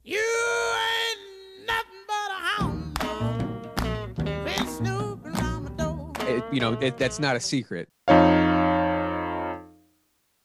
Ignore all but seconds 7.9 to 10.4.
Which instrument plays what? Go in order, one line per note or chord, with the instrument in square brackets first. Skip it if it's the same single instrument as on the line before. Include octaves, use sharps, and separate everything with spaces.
[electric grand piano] F2 D#4 C#5 F5